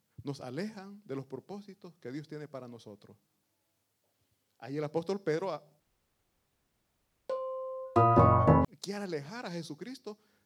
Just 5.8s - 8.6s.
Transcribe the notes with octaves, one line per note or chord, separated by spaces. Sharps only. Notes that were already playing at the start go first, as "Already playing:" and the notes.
C5
A#2 F5 B5 D#6
F#1 A#2 D#5 G5 C#6
F1 B5